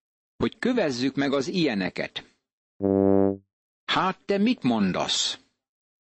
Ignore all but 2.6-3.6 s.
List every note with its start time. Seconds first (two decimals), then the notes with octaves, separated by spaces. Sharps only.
2.82 G2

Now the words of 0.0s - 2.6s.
hogy kövezzük meg az ilyeneket.